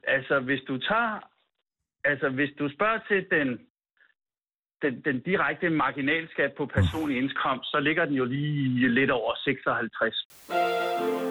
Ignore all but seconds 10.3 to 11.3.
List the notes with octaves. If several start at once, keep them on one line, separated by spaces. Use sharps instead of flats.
F3 A#4 E5 F5
D3 F3 A3 C4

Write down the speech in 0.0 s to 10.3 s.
Altså, hvis du tager... Altså, hvis du spørger til den, den, den direkte marginalskat på personlig indkomst, så ligger den jo lige lidt over 56